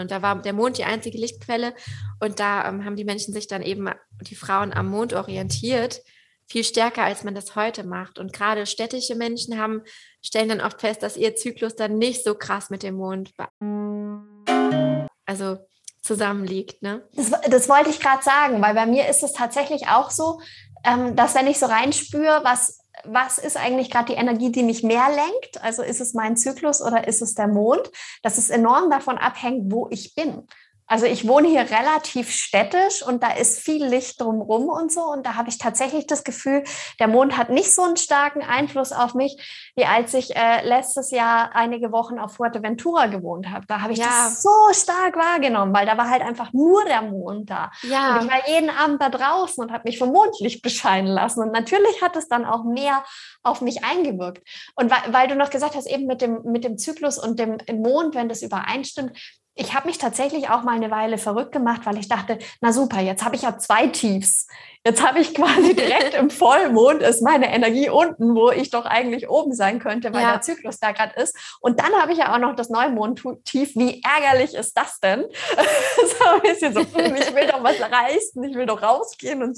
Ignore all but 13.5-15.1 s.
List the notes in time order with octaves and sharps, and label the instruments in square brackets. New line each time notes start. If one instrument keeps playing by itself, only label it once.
[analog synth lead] G#3
[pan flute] C4 [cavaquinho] F4 D5 F#5 [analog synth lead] G#4
[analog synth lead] D3 [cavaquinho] D#4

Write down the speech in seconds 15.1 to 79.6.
also zusammenliegt. Ne? Das, das wollte ich gerade sagen, weil bei mir ist es tatsächlich auch so, ähm, dass wenn ich so reinspüre, was was ist eigentlich gerade die Energie, die mich mehr lenkt? Also ist es mein Zyklus oder ist es der Mond? Das ist enorm davon abhängt, wo ich bin. Also ich wohne hier relativ städtisch und da ist viel Licht drumrum und so. Und da habe ich tatsächlich das Gefühl, der Mond hat nicht so einen starken Einfluss auf mich, wie als ich äh, letztes Jahr einige Wochen auf Fuerteventura gewohnt habe. Da habe ich ja. das so stark wahrgenommen, weil da war halt einfach nur der Mond da. Ja. Und ich war jeden Abend da draußen und habe mich vom Mondlicht bescheinen lassen. Und natürlich hat es dann auch mehr auf mich eingewirkt. Und weil, weil du noch gesagt hast, eben mit dem, mit dem Zyklus und dem Mond, wenn das übereinstimmt, ich habe mich tatsächlich auch mal eine Weile verrückt gemacht, weil ich dachte, na super, jetzt habe ich ja zwei Tiefs. Jetzt habe ich quasi direkt im Vollmond ist meine Energie unten, wo ich doch eigentlich oben sein könnte, weil ja. der Zyklus da gerade ist. Und dann habe ich ja auch noch das Neumond-Tief. Wie ärgerlich ist das denn? so ein bisschen so, hm, ich will doch was reißen, ich will doch rausgehen und